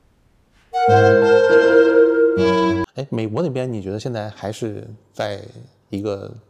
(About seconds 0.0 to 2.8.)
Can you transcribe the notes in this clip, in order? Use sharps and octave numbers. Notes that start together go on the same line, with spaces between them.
A#4 F#5
G#2 E4 C5
C5 A5
E4 F4 D5
F#2 E4 C#5